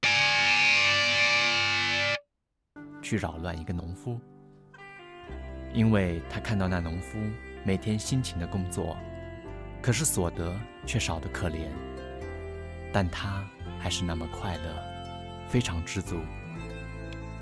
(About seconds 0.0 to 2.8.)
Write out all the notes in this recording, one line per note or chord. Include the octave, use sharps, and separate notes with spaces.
D5 G#5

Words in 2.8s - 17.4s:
去扰乱一个农夫，因为他看到那农夫每天辛勤的工作，可是所得却少得可怜，但他还是那么快乐。非常知足，